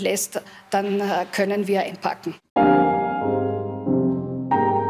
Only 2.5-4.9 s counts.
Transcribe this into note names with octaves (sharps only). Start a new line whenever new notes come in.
F2 D3 G3 A#3 F5 G#5
G#2 G3 C4
F2 C3 G3 C4
G#2 G3 A#3 G5 A#5